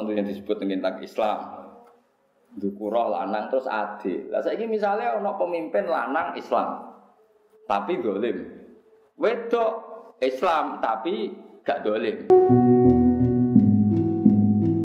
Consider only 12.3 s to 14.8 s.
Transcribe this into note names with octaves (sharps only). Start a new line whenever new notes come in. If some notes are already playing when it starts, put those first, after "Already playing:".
Already playing: F#4
B2
E2
B2
G#2
E3
G#2
E3